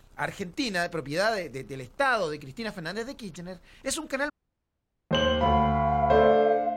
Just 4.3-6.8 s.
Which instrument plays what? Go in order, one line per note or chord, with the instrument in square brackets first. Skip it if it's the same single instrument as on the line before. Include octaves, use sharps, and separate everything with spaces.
[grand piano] D#2 C5 F#7
[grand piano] D2 B5 [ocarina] F5
[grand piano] A3 D4 C5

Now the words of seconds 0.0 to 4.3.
argentina, de propiedad de, de, del Estado, de Cristina Fernández de Kirchner, es un canal